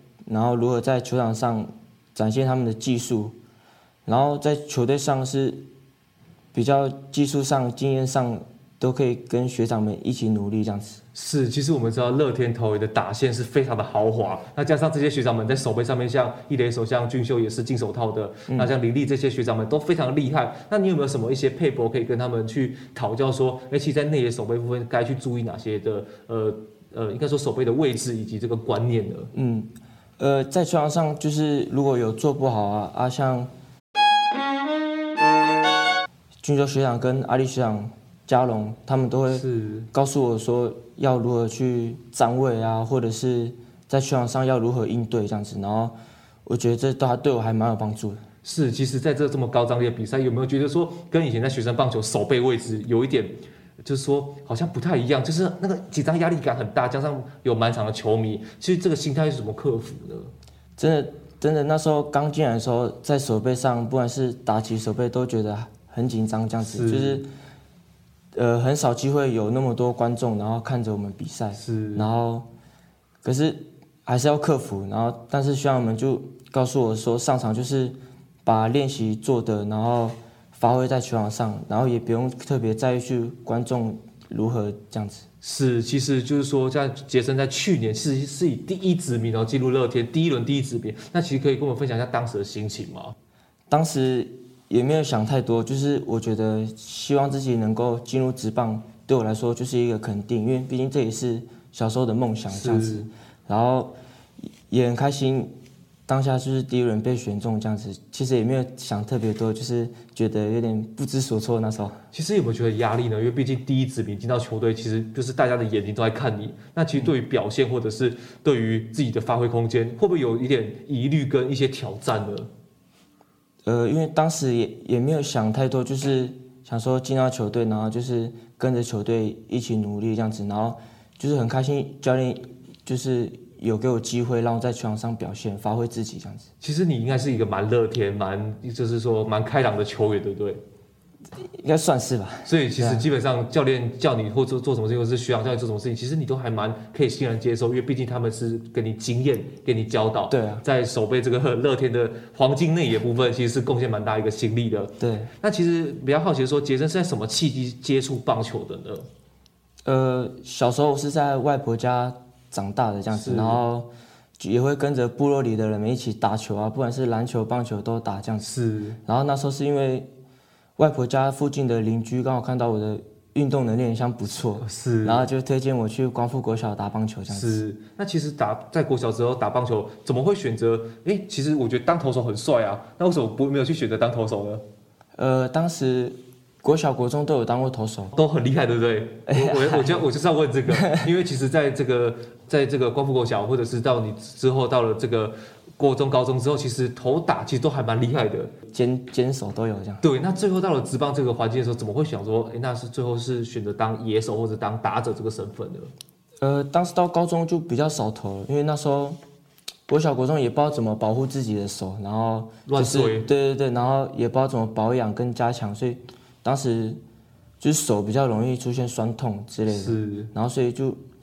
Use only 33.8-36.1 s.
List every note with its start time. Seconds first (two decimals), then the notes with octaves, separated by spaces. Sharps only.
33.96 G#5
34.35 C#4
34.67 D#4
35.17 D#3 A5
35.63 C#5 F#5